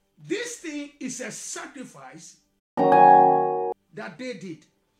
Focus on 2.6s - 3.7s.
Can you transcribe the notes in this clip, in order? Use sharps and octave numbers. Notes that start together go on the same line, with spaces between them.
D#3 F#3 C#4 A#5
G#5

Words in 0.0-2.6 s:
this thing is a sacrifice